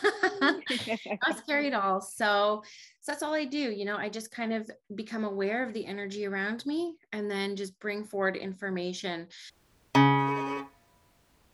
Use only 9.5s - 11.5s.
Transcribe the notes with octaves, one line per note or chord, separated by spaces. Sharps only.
C#3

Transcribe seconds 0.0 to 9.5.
Not scary at all. So, so that's all I do. You know, I just kind of become aware of the energy around me and then just bring forward information.